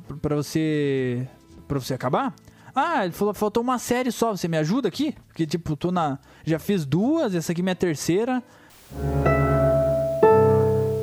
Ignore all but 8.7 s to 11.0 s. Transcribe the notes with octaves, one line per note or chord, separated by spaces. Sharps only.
D2 C#3
E5
G2 C3 A4